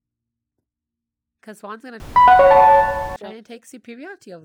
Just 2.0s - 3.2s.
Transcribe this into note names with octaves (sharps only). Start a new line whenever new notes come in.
B5
F#5
C#5
A5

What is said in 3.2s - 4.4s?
try Yeah. and take superiority over